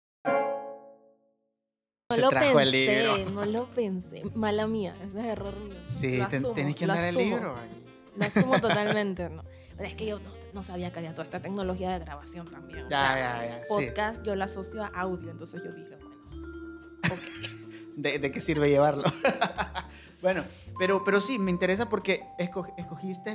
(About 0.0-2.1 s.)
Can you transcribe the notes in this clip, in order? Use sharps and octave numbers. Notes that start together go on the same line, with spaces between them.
A3 C#4 C5 C#5 F5 G5